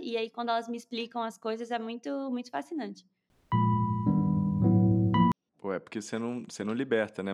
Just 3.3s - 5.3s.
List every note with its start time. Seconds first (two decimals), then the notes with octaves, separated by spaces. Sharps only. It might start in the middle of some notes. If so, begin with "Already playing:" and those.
3.52 A#2 F3 G#3 B5
4.06 D#3 G3 B3 D4
4.60 A2 F#3 B3 E4
5.14 F3 A#3 B5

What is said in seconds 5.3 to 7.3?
Pô, é porque você não, você não liberta, né?